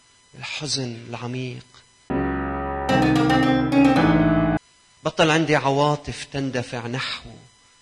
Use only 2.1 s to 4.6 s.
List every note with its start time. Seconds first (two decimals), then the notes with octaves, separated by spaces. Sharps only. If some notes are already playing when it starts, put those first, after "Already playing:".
Already playing: C#2 C#3 F#3 B3
2.89 C2 C3 D#3 C4
3.02 B3
3.15 A#3
3.29 C4
3.43 C4
3.72 C#4
3.85 C4
3.96 A1 G#2 E3 A3 B3 D4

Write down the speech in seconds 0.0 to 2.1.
الحزن العميق.